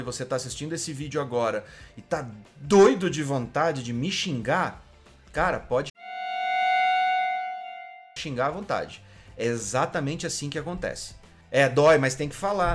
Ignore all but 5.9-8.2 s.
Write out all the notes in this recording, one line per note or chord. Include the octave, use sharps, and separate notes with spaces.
F5 F#5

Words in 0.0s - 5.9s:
e você está assistindo esse vídeo agora e tá doido de vontade de me xingar, cara, pode